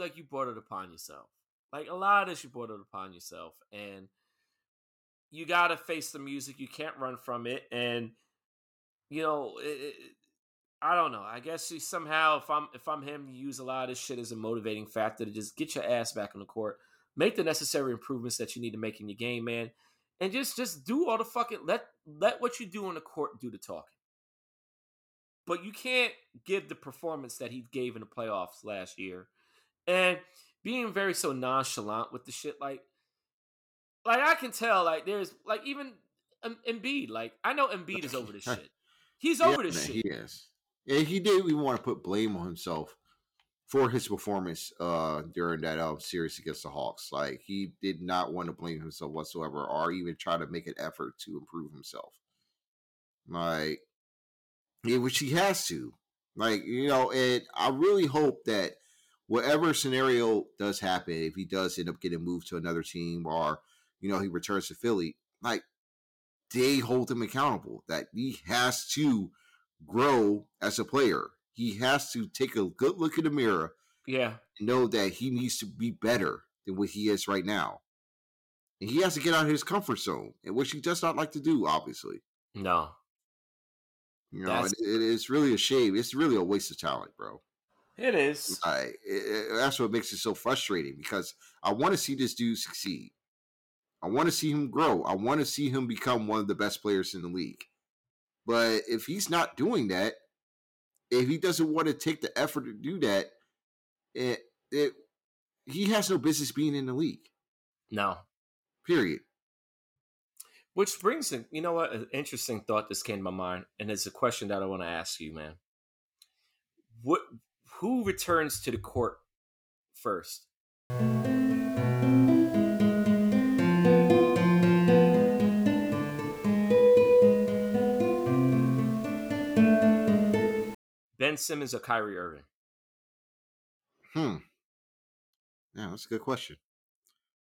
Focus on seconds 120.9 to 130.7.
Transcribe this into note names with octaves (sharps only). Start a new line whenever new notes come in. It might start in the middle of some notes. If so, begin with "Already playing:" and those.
Already playing: B2
A3
C4
A3
B2
C4
E4
G#3
G#3
G#3
C4
F3
B3
F4
F3
F3
B3
G#3
G#3
D4
D3
A4
G#3
B4
B4
G#3
G#3
B3
F4
C3
A3
A3
D4
D4
A3
D4
G#3
A4